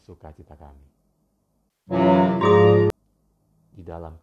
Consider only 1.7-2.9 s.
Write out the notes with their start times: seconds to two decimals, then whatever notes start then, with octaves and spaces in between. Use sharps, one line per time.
1.90 F#2 C3 E3 F#3 F4 C#5
2.41 G#2 F3 F#4 G#4 D5 A#5 D#6